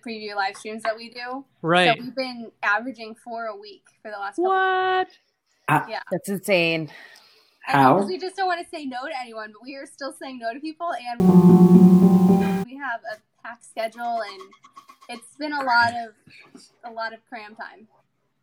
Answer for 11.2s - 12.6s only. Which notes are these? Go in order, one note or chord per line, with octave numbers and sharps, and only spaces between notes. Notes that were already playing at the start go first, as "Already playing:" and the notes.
Already playing: F#3 G3
F3
F#3
F#3
G3
G3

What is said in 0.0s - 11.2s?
preview live streams that we do. Right. So we've been averaging four a week for the last couple. What? That's insane. How? We just don't want to say no to anyone, but we are still saying no to people, and